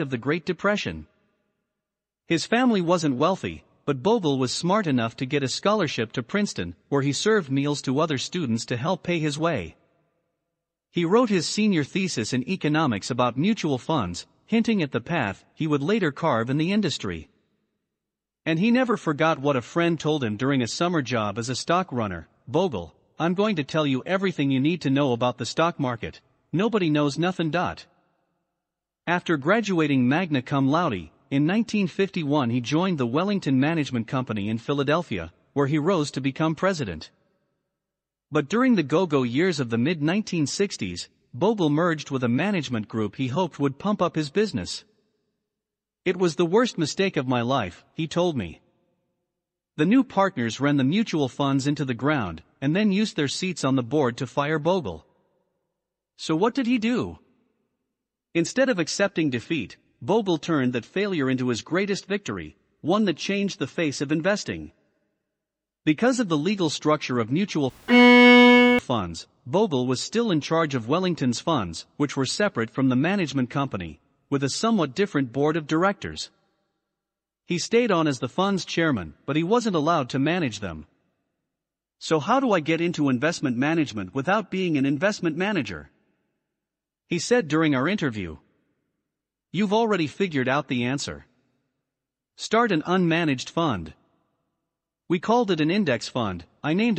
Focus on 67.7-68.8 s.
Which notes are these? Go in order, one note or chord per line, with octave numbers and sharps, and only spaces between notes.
B3